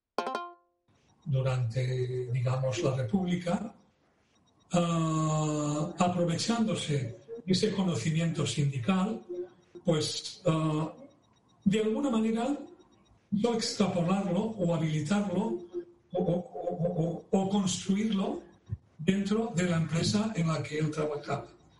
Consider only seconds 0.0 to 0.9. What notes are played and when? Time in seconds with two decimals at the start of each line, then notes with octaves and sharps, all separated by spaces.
0.18 F3
0.27 C4
0.35 F4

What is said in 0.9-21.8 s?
durante, digamos, la República, uh, aprovechándose ese conocimiento sindical, pues uh, de alguna manera yo extrapolarlo o habilitarlo o, construirlo dentro de la empresa en la que él trabajaba.